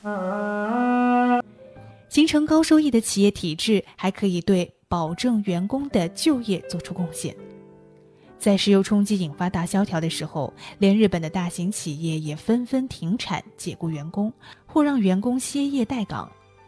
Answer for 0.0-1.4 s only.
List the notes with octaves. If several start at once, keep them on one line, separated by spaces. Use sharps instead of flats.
G#3
F#3
G#3
B3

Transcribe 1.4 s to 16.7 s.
形成高收益的企业体制，还可以对。保证员工的就业做出贡献。在石油冲击引发大萧条的时候，连日本的大型企业也纷纷停产解雇员工，或让员工歇业待岗。